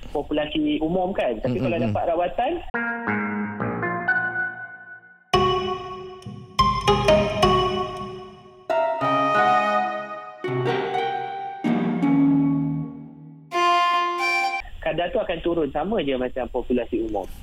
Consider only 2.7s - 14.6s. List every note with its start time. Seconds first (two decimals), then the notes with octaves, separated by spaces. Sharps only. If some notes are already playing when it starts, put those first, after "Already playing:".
2.74 A#3
3.07 G#2
3.60 A#1
3.83 F4
4.08 F#5
5.34 F#4
6.59 C6
6.88 G#4
7.08 D#4
7.43 F#4
8.70 E5 F5 A#5
9.01 C#3 D#5 G5
9.34 G#3 E4 F#5
10.44 C3 F#4
10.66 G4 A#4 F#5 G5
10.94 F#5 G5
11.64 F3 G3 A#3 D#4
12.02 D#2 C#4
13.53 F4
14.20 G5